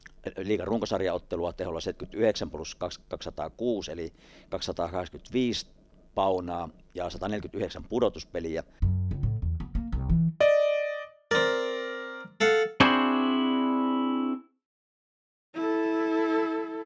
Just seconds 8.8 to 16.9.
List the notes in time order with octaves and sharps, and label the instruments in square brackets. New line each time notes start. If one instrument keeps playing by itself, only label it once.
[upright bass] F#2
C#2
A2
E2
B3
A#3
C2
E3
[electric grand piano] D5 D#5
[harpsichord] C4 D5 [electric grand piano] A#4
[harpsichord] A4 F5 F#5
[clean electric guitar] C4 D4 E4 F#4 G#4 C5
[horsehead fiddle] E4 A4